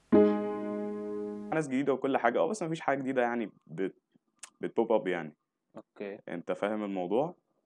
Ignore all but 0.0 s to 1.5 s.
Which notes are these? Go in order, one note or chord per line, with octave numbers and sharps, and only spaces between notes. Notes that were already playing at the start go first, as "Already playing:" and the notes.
G#3 D#4 G#4